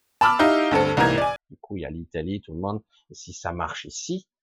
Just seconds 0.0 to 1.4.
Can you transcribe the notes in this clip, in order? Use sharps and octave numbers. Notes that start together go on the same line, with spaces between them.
A5 B5 D6 E6 F6
D#4 E4 G4 F5
D2 G2 C4 A4
C2 G#2 E3 A#3 A#5 G#6
D5 G#5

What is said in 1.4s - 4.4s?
du coup, il y a l'Italie, tout le monde. Et si ça marche ici,